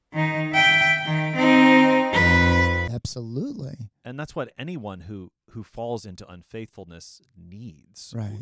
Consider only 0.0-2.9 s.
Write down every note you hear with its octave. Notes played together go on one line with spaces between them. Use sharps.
D#3 D#4
E5 G5
D#3
C4 D#4
F2 B4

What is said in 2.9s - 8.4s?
Absolutely. and that's what anyone who who falls into unfaithfulness needs Right.